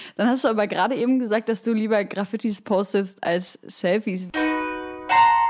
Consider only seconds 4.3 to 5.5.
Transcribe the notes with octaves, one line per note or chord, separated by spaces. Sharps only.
D#4 F#4 B4
F#5 A5 A#5 C6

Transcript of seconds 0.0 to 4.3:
Dann hast du aber gerade eben gesagt, dass du lieber Graffitis postest als Selfies.